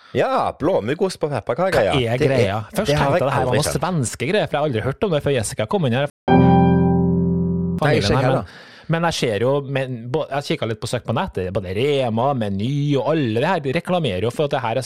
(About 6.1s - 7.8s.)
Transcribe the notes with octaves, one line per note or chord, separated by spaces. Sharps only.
F2 C3 G3 G5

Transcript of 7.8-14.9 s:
familien Nei, her, men, men jeg ser jo men, Jeg kikka litt på søk på nettet. Både Rema, Meny og alle det her de reklamerer jo for at det her er